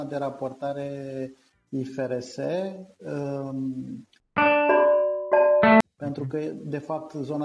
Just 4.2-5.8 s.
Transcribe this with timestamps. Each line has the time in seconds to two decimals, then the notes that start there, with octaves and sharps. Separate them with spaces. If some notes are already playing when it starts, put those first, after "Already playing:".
4.38 D4
4.69 F#4 D5 B5
5.32 F#4 D5 A5
5.63 A3